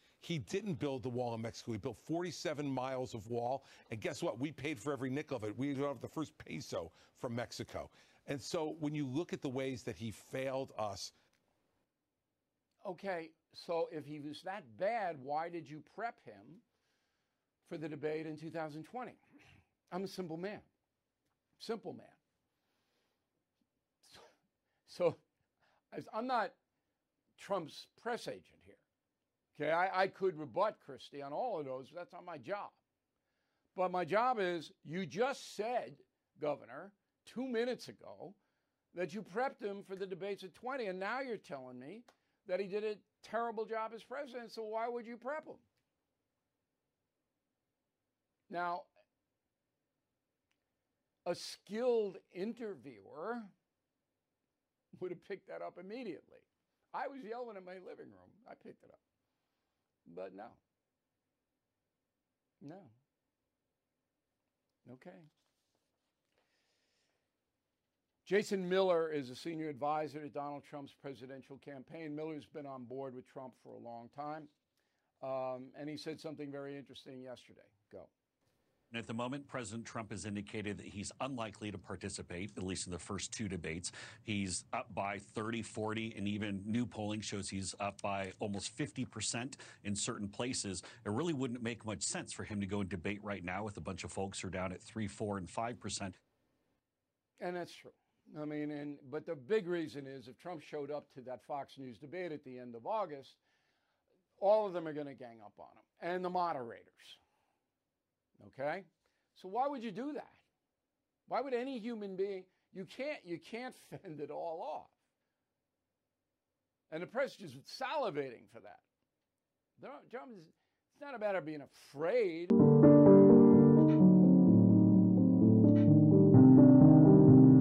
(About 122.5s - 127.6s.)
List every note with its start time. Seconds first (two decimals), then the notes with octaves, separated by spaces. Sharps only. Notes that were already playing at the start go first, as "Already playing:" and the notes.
Already playing: G3 A#3 D4
122.59 D3
122.83 D4
123.06 G3
123.29 A#3
123.53 D3
123.76 D#4
124.00 F#3
124.23 C4
124.47 A2
124.70 D#4
124.93 F#3
125.17 C4
125.40 A2
125.64 D4
125.87 D#3
126.11 G3
126.34 C3
126.58 D4
126.81 D#3
127.05 G3
127.28 C3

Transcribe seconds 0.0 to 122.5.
He didn't build the wall in Mexico. He built 47 miles of wall. And guess what? We paid for every nickel of it. We got the first peso from Mexico. And so when you look at the ways that he failed us. Okay, so if he was that bad, why did you prep him for the debate in 2020? I'm a simple man. Simple man. So, so I'm not Trump's press agent here. Okay, I, I could rebut Christie on all of those. That's not my job. But my job is you just said, Governor, two minutes ago that you prepped him for the debates at 20, and now you're telling me that he did a terrible job as president, so why would you prep him? Now, a skilled interviewer would have picked that up immediately. I was yelling in my living room. I picked it up. But no. No. Okay. Jason Miller is a senior advisor to Donald Trump's presidential campaign. Miller's been on board with Trump for a long time. Um, and he said something very interesting yesterday. Go. And at the moment, President Trump has indicated that he's unlikely to participate, at least in the first two debates. He's up by 30, 40, and even new polling shows he's up by almost 50% in certain places. It really wouldn't make much sense for him to go and debate right now with a bunch of folks who are down at 3, 4, and 5%. And that's true. I mean, and but the big reason is if Trump showed up to that Fox News debate at the end of August, all of them are going to gang up on him and the moderators. Okay? So why would you do that? Why would any human being you can't you can't fend it all off. And the press is just salivating for that. It's not about being afraid,